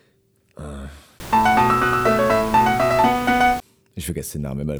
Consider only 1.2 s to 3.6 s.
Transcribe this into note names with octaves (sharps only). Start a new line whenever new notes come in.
A2 A5
F#5
B2 A5
E6
B2 F#6
E6
A3 E5
C#5
A2 E5
B2 A5
F#5
B2 E5
E5
A5
B3 F#5
B3 F#5
F#5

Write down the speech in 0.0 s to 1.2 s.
Äh,